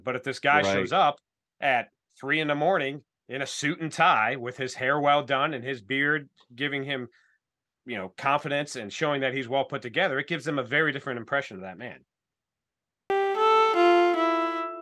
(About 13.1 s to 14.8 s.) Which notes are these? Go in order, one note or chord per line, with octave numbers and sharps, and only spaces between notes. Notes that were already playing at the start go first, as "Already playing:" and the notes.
Already playing: G4
A4
F4
E4